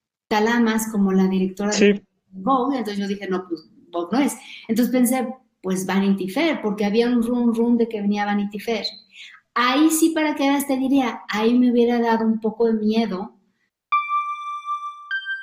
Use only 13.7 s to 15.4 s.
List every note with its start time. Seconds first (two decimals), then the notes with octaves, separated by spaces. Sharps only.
13.92 D6
15.11 G6